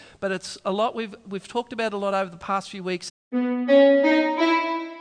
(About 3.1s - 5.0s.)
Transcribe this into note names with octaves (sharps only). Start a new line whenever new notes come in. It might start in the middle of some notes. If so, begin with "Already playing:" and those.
B3
C#4
D#4
E4